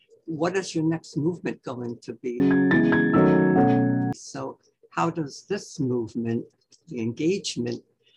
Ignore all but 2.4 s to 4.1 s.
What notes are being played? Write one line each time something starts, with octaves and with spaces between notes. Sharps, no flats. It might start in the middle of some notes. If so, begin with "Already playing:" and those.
Already playing: C#3 F#3 C#4 A6
G#6
C#3 E3 G#3 B3 A6
G#6
D#3 F#3 A3 C#4 E6
B2 A3 C#4 F#5